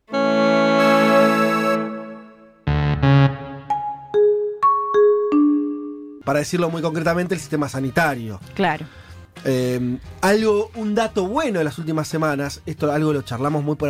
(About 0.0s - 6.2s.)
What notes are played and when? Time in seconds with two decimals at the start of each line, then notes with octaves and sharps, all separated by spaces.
0.13 E3 A3 C#4
0.78 C#5 E6
2.67 D2
3.03 C#3
3.70 G#5
4.14 G#4
4.63 C#6
4.94 G#4
5.32 D4